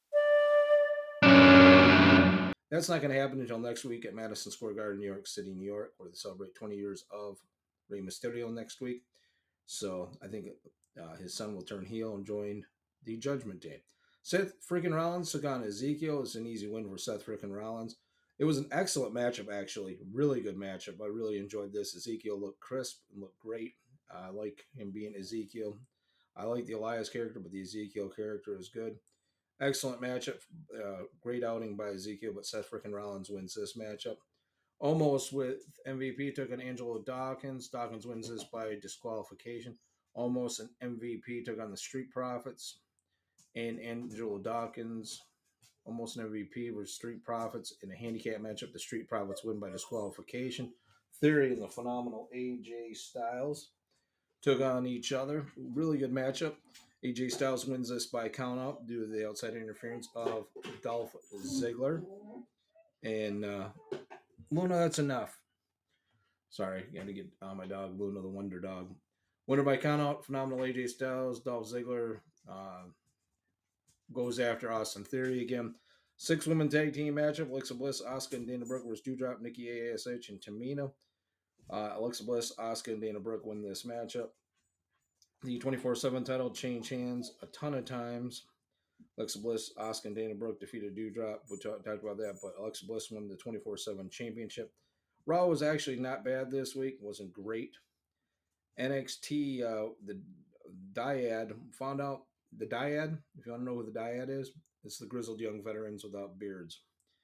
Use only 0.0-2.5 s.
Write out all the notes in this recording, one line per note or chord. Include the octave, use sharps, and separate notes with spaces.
D5
F#2 C#4 D4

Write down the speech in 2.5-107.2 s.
That's not going to happen until next week at Madison Square Garden, New York City, New York, where they celebrate 20 years of Rey Mysterio next week. So I think uh, his son will turn heel and join the Judgment Day. Seth freaking Rollins took on Ezekiel. It's an easy win for Seth freaking Rollins. It was an excellent matchup, actually. Really good matchup. I really enjoyed this. Ezekiel looked crisp and looked great. I like him being Ezekiel. I like the Elias character, but the Ezekiel character is good. Excellent matchup. Uh, great outing by Ezekiel, but Seth freaking Rollins wins this matchup. Omos with MVP took on Angelo Dawkins. Dawkins wins this by disqualification. Omos an MVP took on the Street Profits and Angelo Dawkins. Omos an MVP with Street Profits in a handicap matchup. The Street Profits win by disqualification. Theory and the phenomenal AJ Styles took on each other. Really good matchup. AJ Styles wins this by count out due to the outside interference of Dolph Ziggler. And uh, Luna, that's enough. Sorry, got to get on my dog, Luna the Wonder Dog. Winner by count out, phenomenal AJ Styles, Dolph Ziggler uh, goes after Austin Theory again. Six women tag team matchup Alexa Bliss, Asuka, and Dana Brooke versus Doudrop, Nikki ASH, and Tamina. Uh, Alexa Bliss, Asuka, and Dana Brooke win this matchup. The 24 7 title changed hands a ton of times. Alexa Bliss, Asuka, and Dana Brooke defeated Doudrop. We talked about that, but Alexa Bliss won the 24 7 championship. Raw was actually not bad this week, wasn't great. NXT, uh, the Dyad found out the Dyad. If you want to know who the Dyad is, it's the grizzled young veterans without beards.